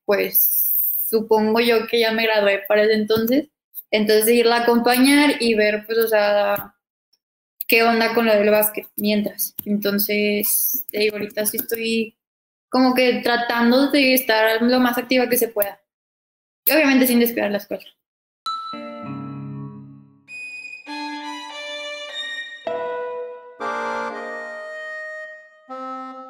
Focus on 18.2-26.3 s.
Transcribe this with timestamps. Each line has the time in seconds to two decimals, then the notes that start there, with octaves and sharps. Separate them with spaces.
18.46 E6
18.73 A#3 D4
19.02 G#2 C#3
20.29 D#7
20.86 D4 G#5
21.23 B5
21.52 D5
22.12 A#6
22.67 B4 E5
23.60 A#3 D4 G#4 A#4 C5 D6
24.14 D#5
25.69 C4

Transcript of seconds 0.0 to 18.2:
pues supongo yo que ya me gradué para ese entonces. Entonces, irla a acompañar y ver, pues, o sea, qué onda con lo del básquet mientras. Entonces, ahorita sí estoy como que tratando de estar lo más activa que se pueda. Obviamente sin descuidar la escuela.